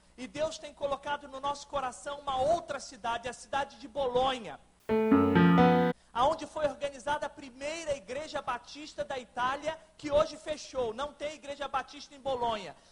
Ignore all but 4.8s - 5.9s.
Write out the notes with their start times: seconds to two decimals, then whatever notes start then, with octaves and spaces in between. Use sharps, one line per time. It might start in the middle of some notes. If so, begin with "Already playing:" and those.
4.89 A3
5.11 F#2
5.35 F3
5.58 B3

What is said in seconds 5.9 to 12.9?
aonde foi organizada a primeira igreja batista da Itália, que hoje fechou. Não tem igreja batista em Bolonha.